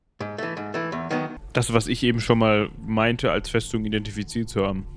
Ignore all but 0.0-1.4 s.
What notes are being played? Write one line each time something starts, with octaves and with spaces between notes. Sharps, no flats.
G#2
E3 A3
G#2
E3 A3
E2
D#3 F#3 B3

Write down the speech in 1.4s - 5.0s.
Das, was ich eben schon mal meinte, als Festung identifiziert zu haben.